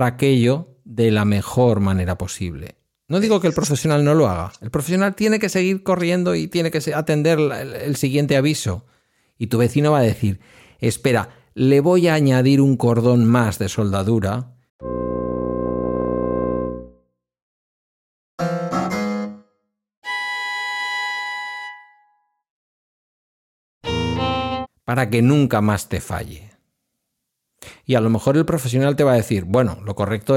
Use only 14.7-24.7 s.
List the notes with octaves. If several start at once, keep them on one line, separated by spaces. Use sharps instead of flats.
B1 C5
E3 F3
F2 A2 C#3 F#3
G#2 G#3 B4 C6
G#5 B5
E2 A2 A#4
C4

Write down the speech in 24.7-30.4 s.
para que nunca más te falle. Y a lo mejor el profesional te va a decir, bueno, lo correcto